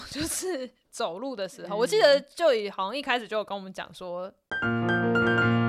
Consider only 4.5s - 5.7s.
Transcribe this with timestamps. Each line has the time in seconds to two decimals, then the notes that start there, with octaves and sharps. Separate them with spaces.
4.52 G6
4.62 A#2 F6
4.82 F3
4.89 G6
5.02 A#3
5.15 F6
5.22 A#2
5.27 G6
5.38 A#2 F6